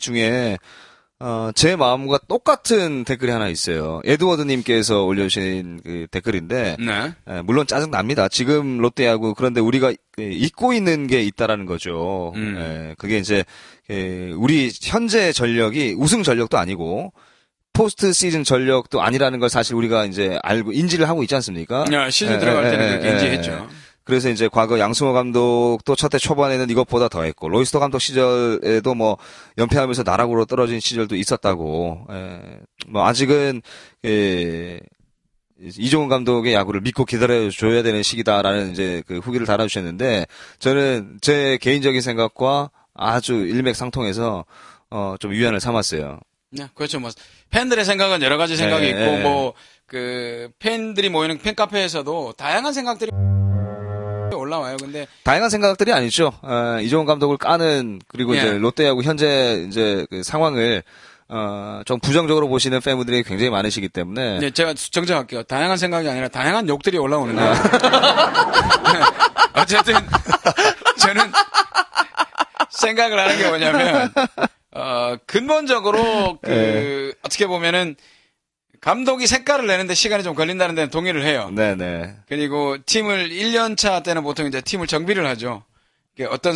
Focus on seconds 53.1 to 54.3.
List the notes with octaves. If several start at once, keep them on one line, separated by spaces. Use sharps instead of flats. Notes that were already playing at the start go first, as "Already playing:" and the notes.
Already playing: G2
G#2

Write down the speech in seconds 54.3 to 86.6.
올라와요. 근데 다양한 생각들이 아니죠. 어, 이종훈 감독을 까는 그리고 예. 이제 롯데하고 현재 이제 그 상황을 어, 좀 부정적으로 보시는 팬분들이 굉장히 많으시기 때문에 네, 제가 정정할게요. 다양한 생각이 아니라 다양한 욕들이 올라오는 거예요. 어쨌든 저는 생각을 하는 게 뭐냐면 어, 근본적으로 그 어떻게 보면은 감독이 색깔을 내는데 시간이 좀 걸린다는 데는 동의를 해요. 네네. 그리고 팀을 1년 차 때는 보통 이제 팀을 정비를 하죠. 어떤